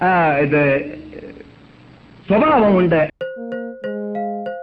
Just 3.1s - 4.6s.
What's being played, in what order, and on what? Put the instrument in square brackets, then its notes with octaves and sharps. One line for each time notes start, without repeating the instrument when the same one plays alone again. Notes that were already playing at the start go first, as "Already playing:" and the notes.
[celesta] C5
[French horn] A#3
[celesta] C5
[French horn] G#3 [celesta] C5
[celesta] F5
C5